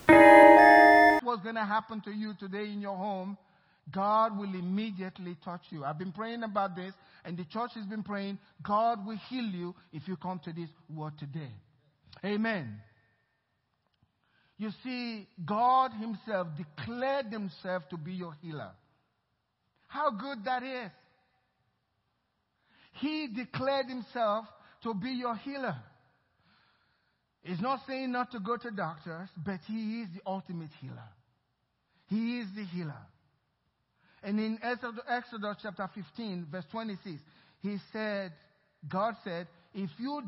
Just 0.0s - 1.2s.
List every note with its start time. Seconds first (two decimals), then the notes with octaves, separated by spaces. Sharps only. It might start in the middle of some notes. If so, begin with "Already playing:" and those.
0.09 D#4 E4 G#4 D5
0.57 F5 A6